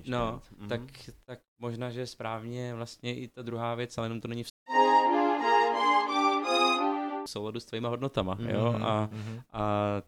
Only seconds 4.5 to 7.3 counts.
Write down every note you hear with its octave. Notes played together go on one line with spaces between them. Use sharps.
C4 D#4 G#4 A#5
D4 F4 G#4
A#3 F4 G#4 A#5
D4 G#4 C6
D4 G4 D6
C4 F4 G#4 D#6
D4 G4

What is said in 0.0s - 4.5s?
ještě no. Mhm. tak, tak možná, že je správně vlastně i ta druhá věc, ale jenom to není v